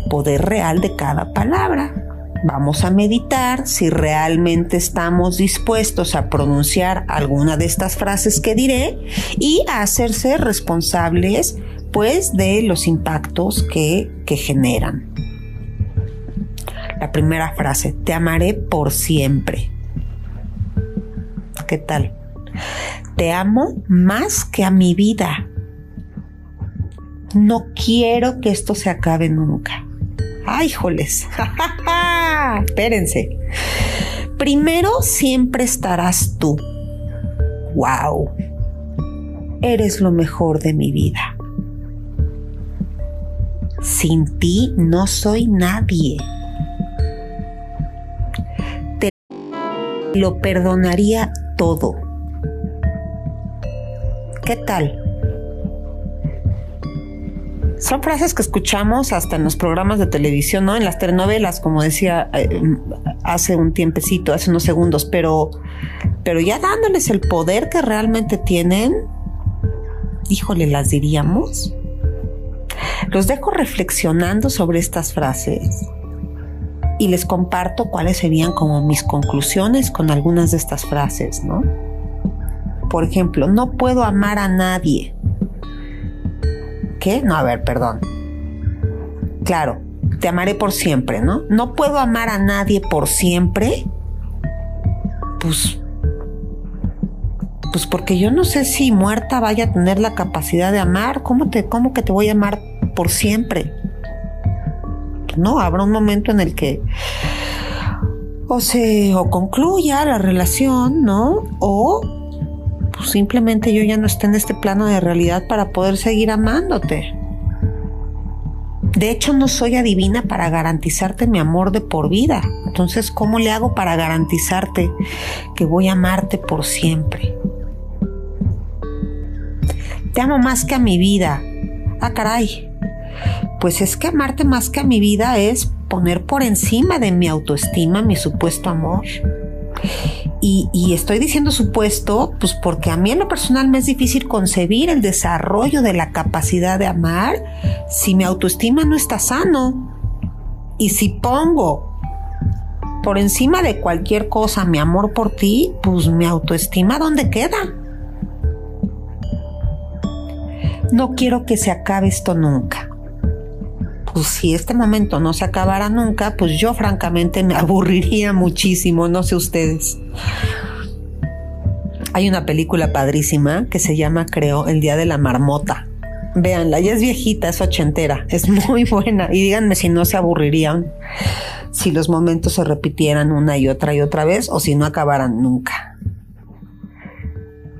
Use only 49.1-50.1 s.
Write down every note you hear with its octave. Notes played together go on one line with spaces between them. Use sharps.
G1
C#2 E4
D2 A#4
C2
D#3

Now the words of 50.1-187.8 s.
lo perdonaría todo. ¿Qué tal? Son frases que escuchamos hasta en los programas de televisión, ¿no? En las telenovelas, como decía eh, hace un tiempecito, hace unos segundos, pero, pero ya dándoles el poder que realmente tienen, híjole, las diríamos. Los dejo reflexionando sobre estas frases y les comparto cuáles serían como mis conclusiones con algunas de estas frases, ¿no? Por ejemplo, no puedo amar a nadie qué? No, a ver, perdón. Claro, te amaré por siempre, ¿no? No puedo amar a nadie por siempre. Pues pues porque yo no sé si muerta vaya a tener la capacidad de amar. ¿Cómo, te, cómo que te voy a amar por siempre? No, habrá un momento en el que o se o concluya la relación, ¿no? O pues simplemente yo ya no esté en este plano de realidad para poder seguir amándote. De hecho, no soy adivina para garantizarte mi amor de por vida. Entonces, ¿cómo le hago para garantizarte que voy a amarte por siempre? Te amo más que a mi vida. Ah, caray. Pues es que amarte más que a mi vida es poner por encima de mi autoestima mi supuesto amor. Y, estoy diciendo supuesto, pues porque a mí en lo personal me es difícil concebir el desarrollo de la capacidad de amar si mi autoestima no está sano. Y si pongo por encima de cualquier cosa mi amor por ti, pues mi autoestima ¿dónde queda? No quiero que se acabe esto nunca pues si este momento no se acabara nunca, pues yo francamente me aburriría muchísimo, no sé ustedes. Hay una película padrísima que se llama, creo, El Día de la Marmota. Véanla, ya es viejita, es ochentera, es muy buena. Y díganme si no se aburrirían si los momentos se repitieran una y otra y otra vez o si no acabaran nunca.